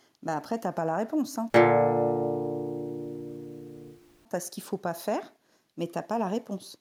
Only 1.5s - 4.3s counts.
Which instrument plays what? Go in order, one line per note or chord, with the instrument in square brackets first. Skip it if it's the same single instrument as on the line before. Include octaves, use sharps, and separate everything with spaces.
[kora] A#2 D3